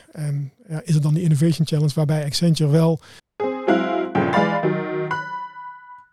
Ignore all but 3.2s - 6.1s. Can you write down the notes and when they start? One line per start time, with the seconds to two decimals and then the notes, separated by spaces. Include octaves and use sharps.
3.40 C4 G#4
3.67 F#3 G#3 C4 E4 F5 F#6
4.15 G1 A#2 C#3 F3 G5
4.33 E3 G#3 D5 F5 B5 A6
4.63 D#3 F#3
5.11 B5 F#6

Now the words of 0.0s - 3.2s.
En ja, is het dan die Innovation Challenge waarbij Accenture wel